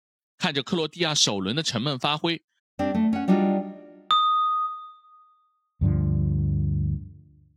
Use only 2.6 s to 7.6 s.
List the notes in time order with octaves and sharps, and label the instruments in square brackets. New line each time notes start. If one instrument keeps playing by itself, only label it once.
[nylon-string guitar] G3 C4 D4
A3
C#4 F#5
G3 D4 D#4 F4 F#4
[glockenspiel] D#6
[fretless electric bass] D2 G2 D3 F3